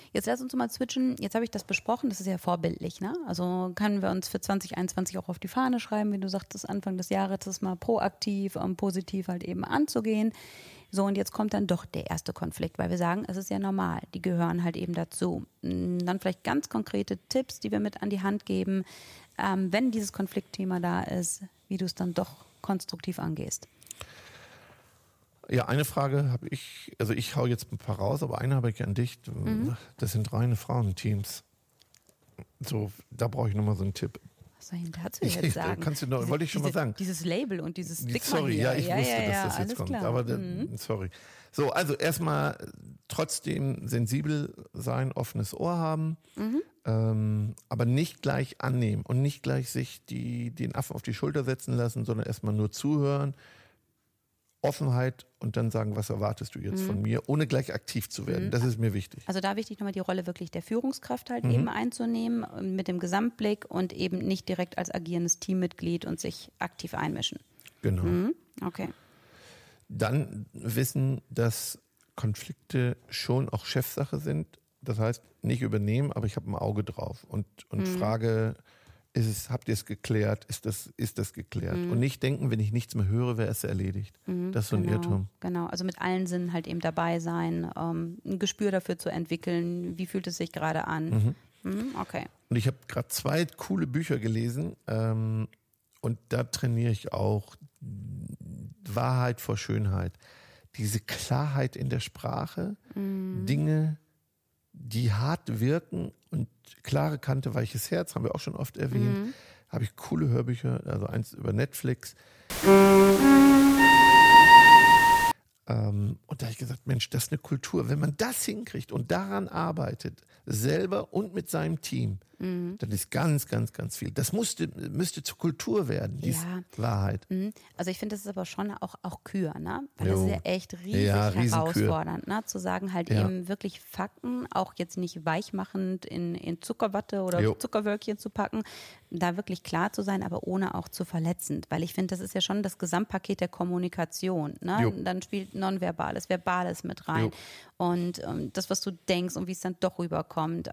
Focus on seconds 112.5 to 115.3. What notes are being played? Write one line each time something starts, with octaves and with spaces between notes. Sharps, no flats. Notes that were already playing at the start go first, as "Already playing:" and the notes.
G3
C#4
A#5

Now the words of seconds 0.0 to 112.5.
Jetzt lass uns mal switchen. Jetzt habe ich das besprochen. Das ist ja vorbildlich, ne? Also können wir uns für 2021 auch auf die Fahne schreiben, wie du sagtest, Anfang des Jahres das mal proaktiv und positiv halt eben anzugehen. So, und jetzt kommt dann doch der erste Konflikt, weil wir sagen, es ist ja normal. Die gehören halt eben dazu. Dann vielleicht ganz konkrete Tipps, die wir mit an die Hand geben, ähm, wenn dieses Konfliktthema da ist, wie du es dann doch konstruktiv angehst. Ja, eine Frage habe ich, also ich hau jetzt ein paar raus, aber eine habe ich an dich. Mhm. Das sind reine Frauenteams. So, da brauche ich nochmal so einen Tipp. Was soll ich denn dazu jetzt sagen? Kannst du noch, diese, wollte ich schon diese, mal sagen. Dieses Label und dieses Stick Sorry, hier. ja, ich ja, wusste, ja, ja, dass das jetzt kommt. Klar. Aber mhm. sorry. So, also erstmal trotzdem sensibel sein, offenes Ohr haben, mhm. ähm, aber nicht gleich annehmen und nicht gleich sich die, den Affen auf die Schulter setzen lassen, sondern erstmal nur zuhören, Offenheit und dann sagen, was erwartest du jetzt mhm. von mir, ohne gleich aktiv zu werden. Mhm. Das ist mir wichtig. Also da wichtig nochmal die Rolle wirklich der Führungskraft halt mhm. eben einzunehmen, mit dem Gesamtblick und eben nicht direkt als agierendes Teammitglied und sich aktiv einmischen. Genau. Mhm. Okay. Dann wissen, dass Konflikte schon auch Chefsache sind. Das heißt, nicht übernehmen, aber ich habe ein Auge drauf und, und mhm. frage, ist es, habt ihr es geklärt? Ist das, ist das geklärt? Mhm. Und nicht denken, wenn ich nichts mehr höre, wäre es erledigt. Mhm, das ist so ein genau, Irrtum. Genau, also mit allen Sinnen halt eben dabei sein, ähm, ein Gespür dafür zu entwickeln, wie fühlt es sich gerade an. Mhm. mhm okay. Und ich habe gerade zwei coole Bücher gelesen ähm, und da trainiere ich auch Wahrheit vor Schönheit. Diese Klarheit in der Sprache, mhm. Dinge die hart wirken und klare Kante, weiches Herz, haben wir auch schon oft erwähnt. Mhm. Habe ich coole Hörbücher, also eins über Netflix.